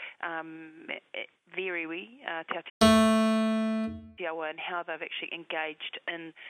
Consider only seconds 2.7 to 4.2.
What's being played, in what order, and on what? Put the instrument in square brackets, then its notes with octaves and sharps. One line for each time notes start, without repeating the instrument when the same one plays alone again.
[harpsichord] A3